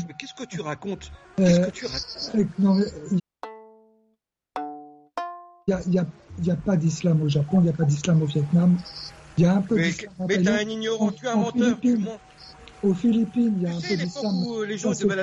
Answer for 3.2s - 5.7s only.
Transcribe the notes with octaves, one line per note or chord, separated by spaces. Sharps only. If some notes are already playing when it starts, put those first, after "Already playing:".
A3
D3
F4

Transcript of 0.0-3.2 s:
je- Mais qu'est-ce que tu racontes Euh, Qu'est-ce que tu racontes euh, non, mais il